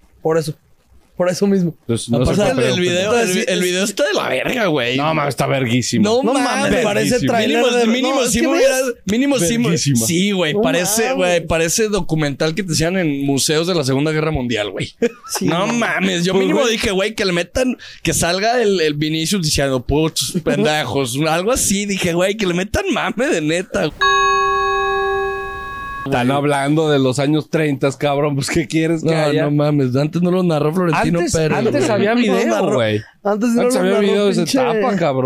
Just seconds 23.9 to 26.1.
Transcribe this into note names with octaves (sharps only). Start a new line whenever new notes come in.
G4 C#6 G#6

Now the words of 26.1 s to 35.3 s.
Están hablando de los años 30, cabrón. Pues, ¿qué quieres que No, haya? no mames, antes no lo narró Florentino antes Pérez. antes güey. había video, güey. Antes no Antes había narró, video de etapa, cabrón.